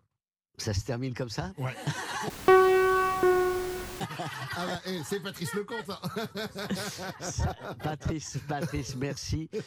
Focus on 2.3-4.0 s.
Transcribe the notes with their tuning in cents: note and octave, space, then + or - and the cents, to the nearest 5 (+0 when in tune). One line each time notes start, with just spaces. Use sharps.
F#4 +25
F#4 -25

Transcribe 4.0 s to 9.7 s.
ah bah, eh, c'est Patrice Lecomte. hein. Patrice, Patrice, merci.